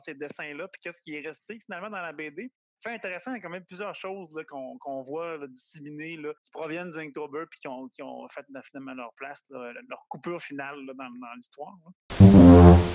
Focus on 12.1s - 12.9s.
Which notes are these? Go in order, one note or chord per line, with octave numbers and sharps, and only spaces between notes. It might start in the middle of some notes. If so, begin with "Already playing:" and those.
G2
G2
F2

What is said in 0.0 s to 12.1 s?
ces dessins-là, puis qu'est-ce qui est resté finalement dans la BD fait intéressant, il y a quand même plusieurs choses qu'on voit disséminées qui proviennent du Inktober puis qui ont, fait finalement leur place, leur coupure finale dans, l'histoire.